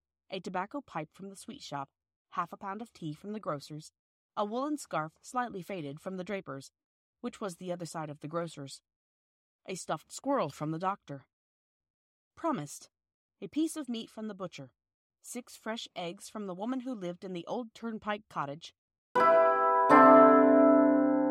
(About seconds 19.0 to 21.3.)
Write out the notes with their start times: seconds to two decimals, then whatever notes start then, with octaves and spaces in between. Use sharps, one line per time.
19.15 E4 G4 B4
19.89 D3 C4 D4 E4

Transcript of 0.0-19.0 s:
A tobacco pipe from the sweet shop, half a pound of tea from the grocer's, a woolen scarf slightly faded from the draper's, which was the other side of the grocer's, a stuffed squirrel from the doctor. Promised. A piece of meat from the butcher, six fresh eggs from the woman who lived in the old turnpike cottage,